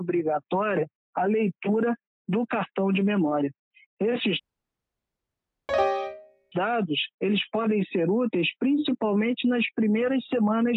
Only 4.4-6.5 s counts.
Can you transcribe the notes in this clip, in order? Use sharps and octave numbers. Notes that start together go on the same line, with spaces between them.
G4 C#5 D#5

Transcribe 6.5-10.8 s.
dados, eles podem ser úteis principalmente nas primeiras semanas